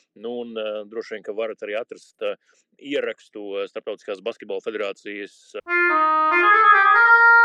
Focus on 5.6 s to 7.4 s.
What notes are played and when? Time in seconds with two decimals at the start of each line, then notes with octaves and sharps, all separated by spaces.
5.68 F4
5.89 D#4
6.31 F4
6.42 G#4
6.53 A4
6.63 G#4
6.73 G4
6.84 G#4
6.94 A#4
7.05 A#4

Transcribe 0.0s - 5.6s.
Nu, un, uh, droši vien, ka varat arī atrast uh, ierakstu Startautiskās basketbola federācijas